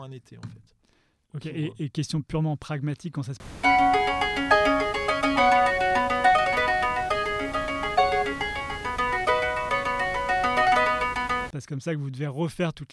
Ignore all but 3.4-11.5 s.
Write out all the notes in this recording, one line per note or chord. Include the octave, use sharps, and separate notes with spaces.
C#4 F#5 B5
C#4
G#4
C#4
G#4
C#4
G#4 D#5 G#5
C#4
G#4
G#4 C#5
C#4 D#5 G#5
C#4 D#5 G#5
B3 C#5 F#5
B3
F#4
F#4
B3
B3
F#4 F#5
F#4 D#5
C#5
B3 B4 D#5
F#4
B3
F#4
G#4 D#5 G#5
G#4
C#4
C#4 D#5 G#5
C#4
G#4
G#4 C#5 F#5
G#4
C#4
G#4
C#4
G#4
B3
B3
F#4
F#4 B4 D#5
F#4
F#4
B3 C#5
B3
F#4
B3
F#4
B3
F#4 D#5
F#5
B3 B4 D#5
B3
B3
B3
B3